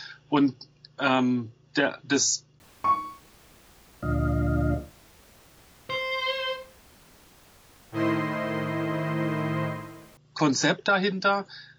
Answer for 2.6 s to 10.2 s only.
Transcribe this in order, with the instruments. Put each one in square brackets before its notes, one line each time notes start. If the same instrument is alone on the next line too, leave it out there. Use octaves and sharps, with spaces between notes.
[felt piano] C#6
[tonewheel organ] D2 A#2 F3 D4 D#5 F5
[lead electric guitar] C5
[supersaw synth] A2 D#3 E4 C5 D#5 C6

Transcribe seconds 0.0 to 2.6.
und ähm, der, das